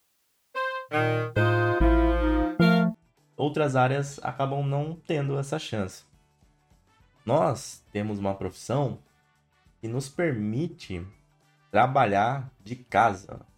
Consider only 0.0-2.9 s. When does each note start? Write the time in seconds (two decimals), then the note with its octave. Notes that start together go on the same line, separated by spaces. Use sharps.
0.55 C5
0.92 A#2 D#3
1.36 A2 G#3 D#4 F4 C5
1.80 A1 F3 E4
2.18 D#4
2.60 F3 A3 A#4 F5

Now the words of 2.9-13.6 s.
outras áreas acabam não tendo essa chance. Nós temos uma profissão que nos permite trabalhar de casa,